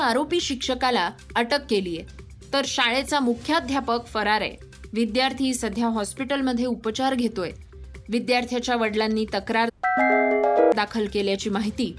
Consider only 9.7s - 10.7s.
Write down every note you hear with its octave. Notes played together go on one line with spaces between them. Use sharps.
F#5 E6 G6 B6
C4 D#5 G#5 C7
G#4 E5
G#4
D5 F5 G#5
E4 A#4 B4 D#5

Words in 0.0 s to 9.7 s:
आरोपी शिक्षकाला अटक केली आहे. तर शाळेचा मुख्याध्यापक फरार आहे. विद्यार्थी सध्या हॉस्पिटलमध्ये उपचार घेतोय. विद्यार्थ्याच्या वडिलांनी तक्रार